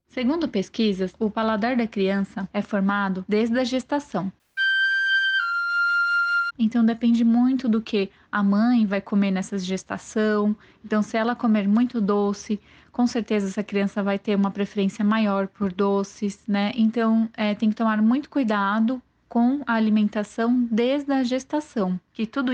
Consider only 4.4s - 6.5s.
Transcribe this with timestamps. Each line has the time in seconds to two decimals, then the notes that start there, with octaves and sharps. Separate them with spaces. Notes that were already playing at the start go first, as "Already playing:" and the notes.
4.57 G6
5.39 F6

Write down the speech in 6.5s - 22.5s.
Então depende muito do que a mãe vai comer nessa gestação. Então, se ela comer muito doce, com certeza essa criança vai ter uma preferência maior por doces, né? Então, é, tem que tomar muito cuidado com a alimentação desde a gestação, que tudo